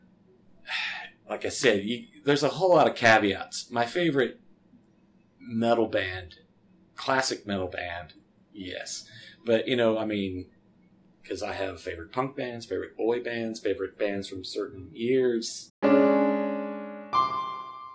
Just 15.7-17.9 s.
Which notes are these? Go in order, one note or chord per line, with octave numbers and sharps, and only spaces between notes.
G#3 C#4 D4
C6 D6